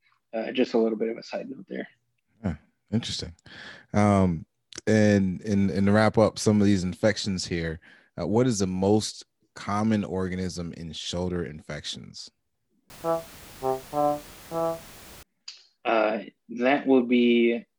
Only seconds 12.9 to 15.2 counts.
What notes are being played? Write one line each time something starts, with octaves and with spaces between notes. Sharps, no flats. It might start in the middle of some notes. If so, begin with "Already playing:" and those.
E3
C3
D3
E3